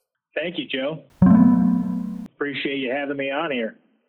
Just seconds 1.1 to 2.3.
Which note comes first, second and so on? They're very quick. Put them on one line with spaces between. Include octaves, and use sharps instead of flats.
F#3 C4 A3 B3